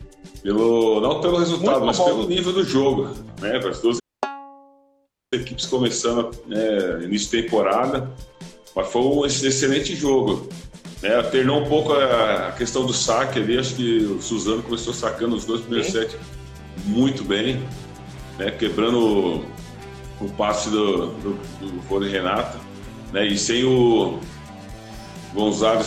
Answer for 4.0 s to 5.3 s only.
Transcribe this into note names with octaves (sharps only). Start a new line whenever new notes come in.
C#4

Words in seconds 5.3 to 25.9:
equipes começando né, início de temporada. Mas foi um excelente jogo. Né? Alternou um pouco a, questão do saque ali. Acho que o Suzano começou sacando os dois primeiros sets muito bem, né? quebrando o, o passe do, do, do Fone Renata. Né? E sem o Gonzalez,